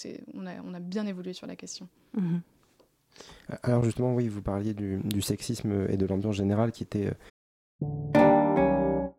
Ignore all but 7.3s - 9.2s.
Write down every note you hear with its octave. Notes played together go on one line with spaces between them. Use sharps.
E1 A1 D3
D#2 G3 D4
C2 F#3 C#4